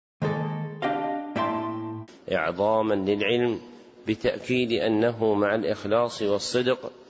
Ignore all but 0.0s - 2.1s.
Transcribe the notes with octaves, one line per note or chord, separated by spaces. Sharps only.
D#3 G#3 A#3 A4
D4 G4 D#5 F5
A2 A#3 E5 G5 A5 C6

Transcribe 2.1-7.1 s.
إعظاما للعلم بتأكيد أنه مع الإخلاص والصدق